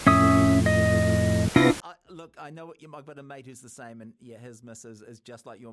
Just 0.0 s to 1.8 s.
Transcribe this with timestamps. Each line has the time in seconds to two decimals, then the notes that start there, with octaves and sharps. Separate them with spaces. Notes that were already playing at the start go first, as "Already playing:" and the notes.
0.07 F2 A2 C#4 E5 D#6
0.66 D#5
1.56 C3 B3 D4 E4 F4 A#6